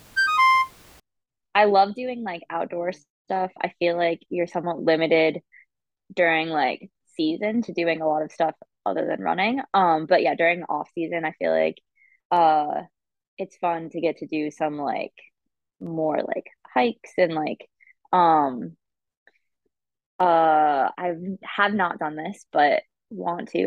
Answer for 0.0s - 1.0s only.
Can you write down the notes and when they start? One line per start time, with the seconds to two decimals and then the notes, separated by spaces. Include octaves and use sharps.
0.17 G6
0.27 D#6
0.38 C6